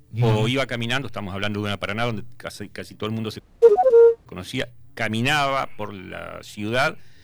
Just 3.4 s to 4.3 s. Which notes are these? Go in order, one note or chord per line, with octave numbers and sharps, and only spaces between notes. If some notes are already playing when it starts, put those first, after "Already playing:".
A#4
G#4
F#5
C5
A#4